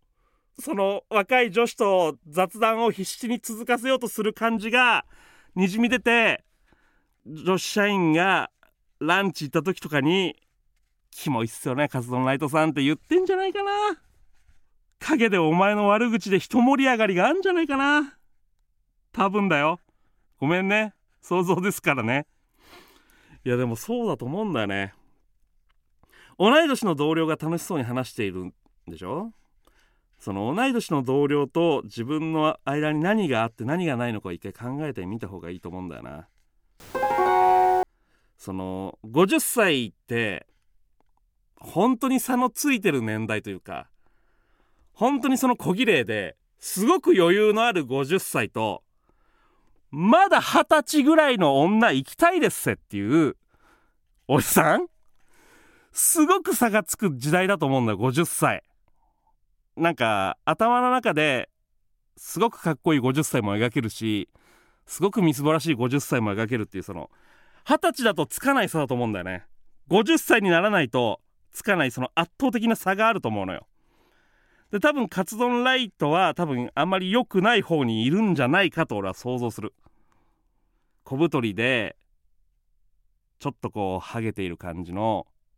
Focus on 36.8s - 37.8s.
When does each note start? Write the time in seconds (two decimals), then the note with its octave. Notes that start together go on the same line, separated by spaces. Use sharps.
36.95 C5
37.02 G#5
37.10 A#4
37.18 F#4
37.26 F#5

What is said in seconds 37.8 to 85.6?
その50歳って 本当に差のついてる年代というか 本当にその小綺麗ですごく余裕のある50歳と まだ二十歳ぐらいの女行きたいですせっていうおじさん？すごく差がつく時代だと思うんだよ50歳 なんか頭の中で すごくかっこいい50歳も描けるし すごくみすぼらしい50歳も描けるっていうその 二十歳だとつかない差だと思うんだよね。50歳にならないと つかないその圧倒的な差があると思うのよ。で多分カツ丼ライトは多分あんまり良くない方にいるんじゃないかと俺は想像する。小太りでちょっとこうハゲている感じの